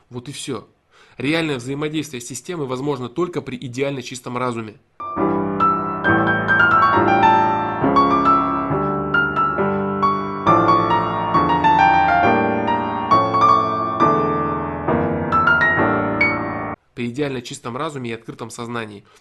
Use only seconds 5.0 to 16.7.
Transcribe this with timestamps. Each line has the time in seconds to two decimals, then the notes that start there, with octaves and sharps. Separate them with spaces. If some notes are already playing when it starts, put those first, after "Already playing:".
Already playing: D6
5.16 A1 G2 E3 G3
5.60 E6
6.04 A1 A2 E3 G3 G6
6.27 G6
6.48 G6
6.59 F6
6.71 E6
6.82 C#6
6.93 A1 A2 G3 D4 F4 A#5
7.08 G5
7.23 A5
7.81 C#2 C#3 F3
7.96 C#6
8.11 D6
8.25 E6
8.70 D2 D3 G3
9.14 F6
9.36 E6
9.58 G2 D3 G3
10.03 C#6
10.46 A1 A2 F3 A3 D4 D6
10.68 C#6
10.90 A#5
11.34 E2 D3 F3 C#6
11.49 A#5
11.64 A5
11.79 G5
11.93 G5
12.08 F5
12.23 A2 G3 A#3 D4 G5
12.67 A#5
13.11 A2 F3 A3 C#4 E4 C#6
13.34 C#6
13.41 D6
13.49 C#6
14.00 E1 E2 D3 A3 D4 D6
14.88 G1 F2 E3 A#3
15.32 E6
15.47 F6
15.61 A#6
15.77 A1 A2 G3 A#3 D4
16.21 C#7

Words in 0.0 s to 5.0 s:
Вот и все. Реальное взаимодействие с системой возможно только при идеально чистом разуме